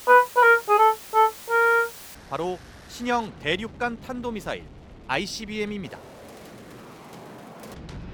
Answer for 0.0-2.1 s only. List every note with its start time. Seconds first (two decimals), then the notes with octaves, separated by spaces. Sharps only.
0.08 B4
0.37 B4
0.43 A#4
0.69 G#4
0.79 A4
1.15 A4
1.50 A#4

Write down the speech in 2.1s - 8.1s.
바로 신형 대륙간 탄도미사일 ICBM입니다.